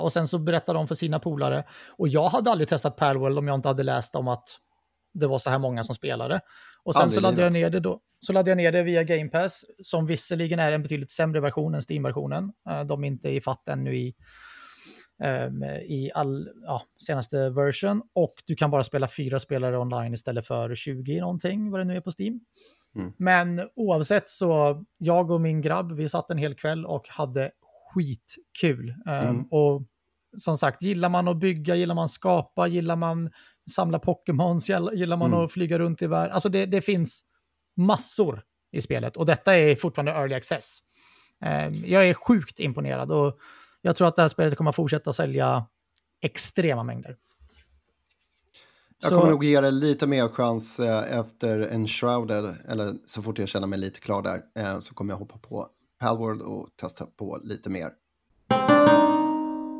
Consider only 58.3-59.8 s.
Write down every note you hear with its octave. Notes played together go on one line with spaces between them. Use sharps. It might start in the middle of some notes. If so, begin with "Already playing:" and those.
C4
D4
D#4